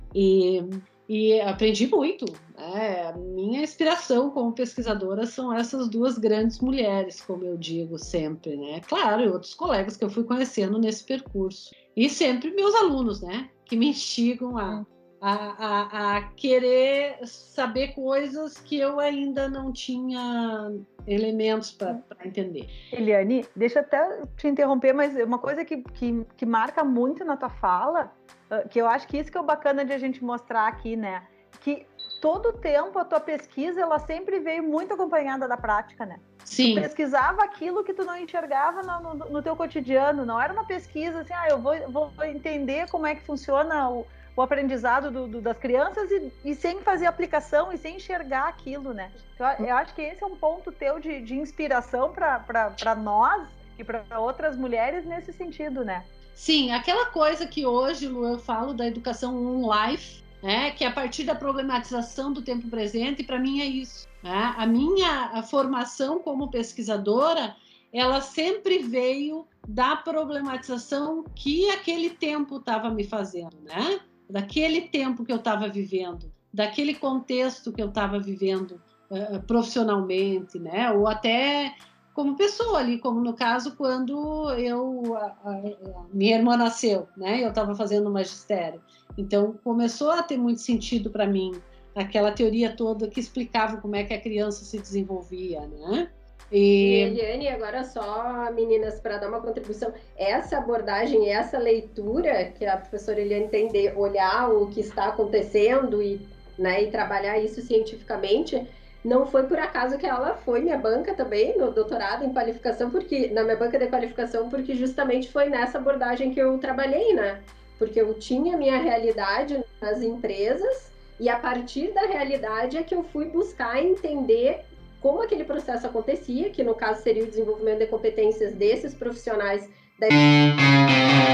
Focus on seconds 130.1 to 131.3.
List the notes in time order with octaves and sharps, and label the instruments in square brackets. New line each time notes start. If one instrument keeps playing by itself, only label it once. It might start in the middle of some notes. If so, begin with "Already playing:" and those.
Already playing: [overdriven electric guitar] D3
C#3
C3
C#3
C3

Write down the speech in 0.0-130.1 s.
E, e aprendi muito. Né? Minha inspiração como pesquisadora são essas duas grandes mulheres, como eu digo sempre, né? Claro, e outros colegas que eu fui conhecendo nesse percurso. E sempre meus alunos, né? Que me instigam a, a, a, a, querer saber coisas que eu ainda não tinha elementos para entender. Eliane, deixa até te interromper, mas uma coisa que, que, que marca muito na tua fala, ah, que eu acho que isso que é o bacana de a gente mostrar aqui, né? Que todo tempo a tua pesquisa ela sempre veio muito acompanhada da prática, né? Sim. Tu pesquisava aquilo que tu não enxergava no, no, no, teu cotidiano, não era uma pesquisa assim, ah, eu vou, vou entender como é que funciona o, o aprendizado do, do, das crianças e, e, sem fazer aplicação e sem enxergar aquilo, né? Então, eu acho que esse é um ponto teu de, de inspiração para nós e para outras mulheres nesse sentido, né? Sim, aquela coisa que hoje, Lu, eu falo da educação on life, né, que é a partir da problematização do tempo presente, para mim é isso. Né? A minha a formação como pesquisadora, ela sempre veio da problematização que aquele tempo estava me fazendo, né? Daquele tempo que eu estava vivendo, daquele contexto que eu estava vivendo uh, profissionalmente, né? Ou até como pessoa ali, como no caso quando eu a, a, a minha irmã nasceu, né? Eu estava fazendo magistério, então começou a ter muito sentido para mim aquela teoria toda que explicava como é que a criança se desenvolvia, né? E... Eliane, agora só, meninas, para dar uma contribuição, essa abordagem, essa leitura que a professora Eliane tem de olhar o que está acontecendo e, né, e trabalhar isso cientificamente, não foi por acaso que ela foi minha banca também no doutorado em qualificação, porque na minha banca de qualificação, porque justamente foi nessa abordagem que eu trabalhei, né? Porque eu tinha minha realidade nas empresas e a partir da realidade é que eu fui buscar entender como aquele processo acontecia, que no caso seria o desenvolvimento de competências desses profissionais da